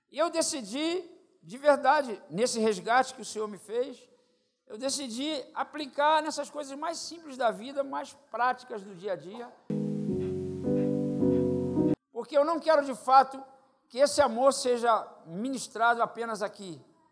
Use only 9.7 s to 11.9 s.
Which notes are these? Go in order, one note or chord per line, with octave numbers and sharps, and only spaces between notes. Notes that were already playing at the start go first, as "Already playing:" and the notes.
Already playing: D#3 G#3 B3
F#2 C#3 F#3
D3 G3 B3
F#2 C#3 F#3 B3
D3 F#3 B3 D#4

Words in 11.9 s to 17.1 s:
porque eu não quero de fato que esse amor seja ministrado apenas aqui,